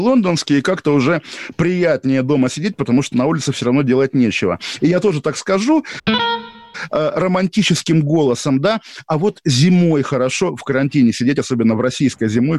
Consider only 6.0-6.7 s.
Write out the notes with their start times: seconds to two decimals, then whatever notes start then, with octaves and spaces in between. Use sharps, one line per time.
6.08 A3
6.14 B4
6.19 A#4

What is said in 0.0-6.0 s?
лондонский, и как-то уже приятнее дома сидеть, потому что на улице все равно делать нечего. И я тоже так скажу